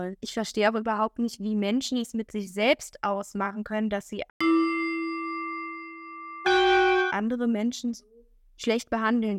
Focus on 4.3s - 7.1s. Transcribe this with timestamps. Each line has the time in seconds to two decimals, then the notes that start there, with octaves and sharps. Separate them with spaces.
4.41 E4 D6 C7
6.46 F#4 G5 F#6